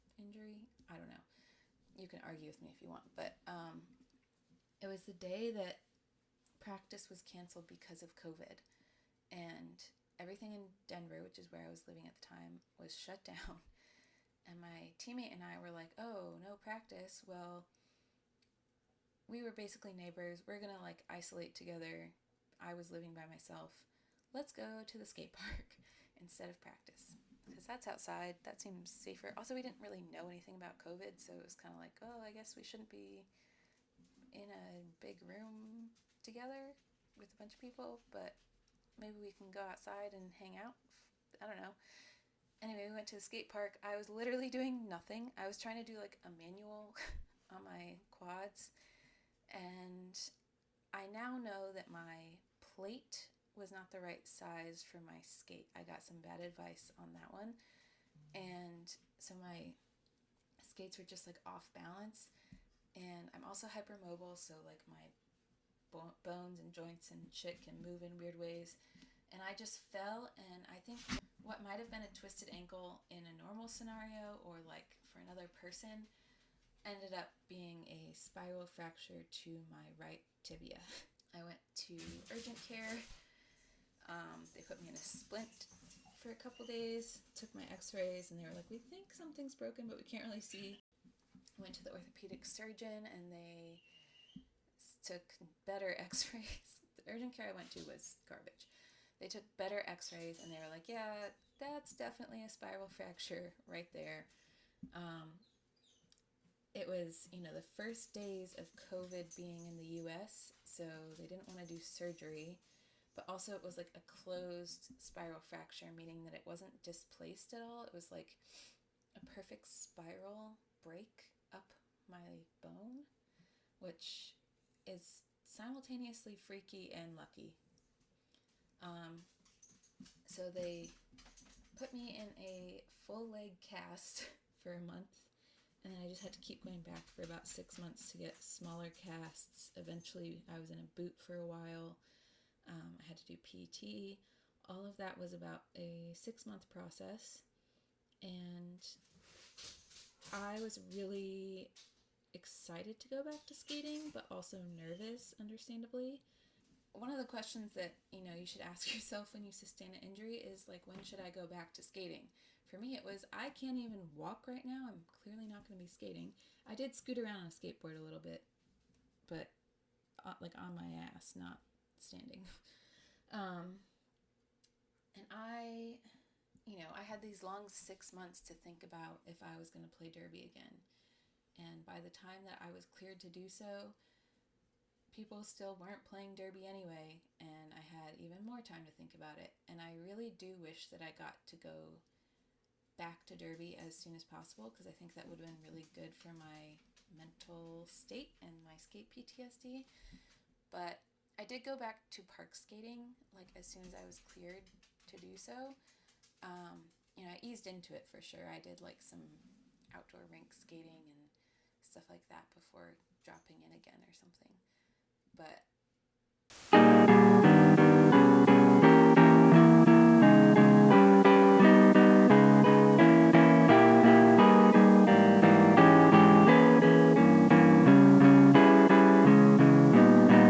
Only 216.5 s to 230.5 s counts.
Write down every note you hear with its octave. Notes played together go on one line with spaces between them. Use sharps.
A#2 G3 A#3 D#4 G#4
A#2 G3 G#4
G2 D#3 G3 B3
G2 D#3 G3 B3
B2 G3 C#4 G#4 B4
B2 G3 C#4 G#4 B4
E3 A#3 C#4 G4 A#4
E3 A#3 C#4 G4 A#4
E3 A#3 E4
E3 A#3 E4
E2 C#3 G#3 D#4 G#4
E2 C#3 G#3 D#4 G#4
G3 C#4 G4 B4
G3 C#4 G4 B4
G3 B3 D#4
G3 B3 D#4
C#3 G#3 D#4 G#4 B4
C#3 G#3 D#4 G#4 B4
E3 A#3 C#4 E4
E3 A#3 C#4 E4
A#2 A#3 E4 G4
A#2 A#3 E4 G4
G3 A#3 D#4 G#4 B4
G3 A#3 D#4 G#4 B4
G#2 E3 G3 A#3
G#2 E3 G3 A#3
G#2 E3 G#3 C#4 G4
G#2 E3 G#3 C#4 G4
E3 A#3 C#4 G#4 B4
E3 A#3 C#4 G#4 B4
G2 E3 A#3 C#4
G2 E3 A#3 C#4
C#3 G3 C#4
C#3 G3 C#4
G3 C#4 E4 G#4 B4
G3 C#4 E4 G#4 B4
C#3 E3 G#3 C#4
C#3 E3 G#3 C#4
A#2 G3 B3 D#4
A#2 G3 B3 D#4